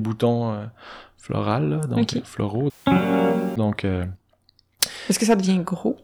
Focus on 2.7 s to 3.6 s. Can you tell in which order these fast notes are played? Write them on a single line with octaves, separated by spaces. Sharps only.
C#4 F#3 G3 A#3